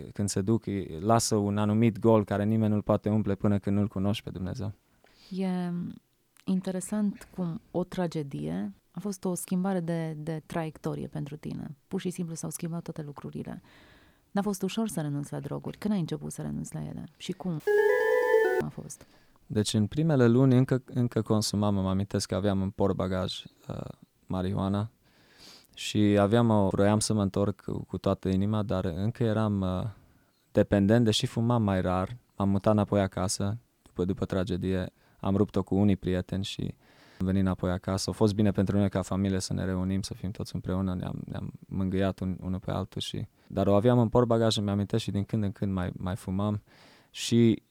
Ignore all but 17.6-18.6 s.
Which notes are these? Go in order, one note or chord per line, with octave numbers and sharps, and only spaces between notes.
G#4
A4
B4
A4
B4
A4
A4
F#4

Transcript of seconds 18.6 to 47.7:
a fost? Deci în primele luni încă, încă consumam, mă amintesc că aveam în portbagaj uh, marihuana și aveam o, vroiam să mă întorc cu, cu toată inima, dar încă eram uh, dependent, deși fumam mai rar. Am mutat înapoi acasă, după, după tragedie, am rupt-o cu unii prieteni și am venit înapoi acasă. A fost bine pentru noi ca familie să ne reunim, să fim toți împreună, ne-am, ne-am mângâiat un, unul pe altul și... Dar o aveam în portbagaj, îmi amintesc și din când în când mai, mai fumam. Și